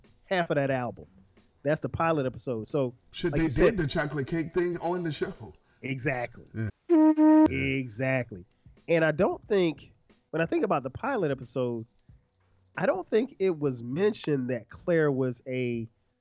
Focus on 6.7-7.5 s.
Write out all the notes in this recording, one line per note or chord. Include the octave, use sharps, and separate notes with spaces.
F4
D#4
D#4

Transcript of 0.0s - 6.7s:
half of that album. That's the pilot episode. So Shit, like they did said- the chocolate cake thing on the show. Exactly. Yeah.